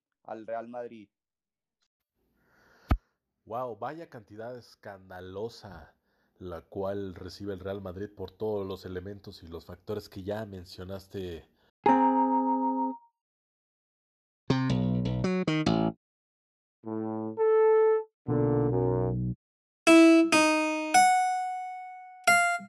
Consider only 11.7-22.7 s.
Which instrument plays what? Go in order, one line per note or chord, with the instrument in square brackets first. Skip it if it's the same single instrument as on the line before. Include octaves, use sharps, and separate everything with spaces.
[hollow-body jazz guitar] C4 G#4 [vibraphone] A#5
[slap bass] C3
B1
B1
F#3
D#3
A1
[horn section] A2
A4
[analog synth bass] B1 [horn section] A#2 D3
[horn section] F#2
[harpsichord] E4
D#4
F#5
F5